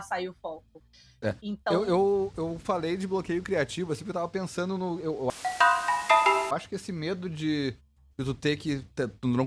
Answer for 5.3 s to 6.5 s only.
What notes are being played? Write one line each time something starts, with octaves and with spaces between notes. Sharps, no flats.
F#5
F5 B5 C6 D#6 F#6 G6
G#5 B5 A#6
E5 A5 B5 D#6 C7
G4 G#5 B5 E6 C7 F7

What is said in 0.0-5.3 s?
sair o foco. É. Então, Eu, eu, eu falei de bloqueio criativo, assim, porque eu tava pensando no. Eu, eu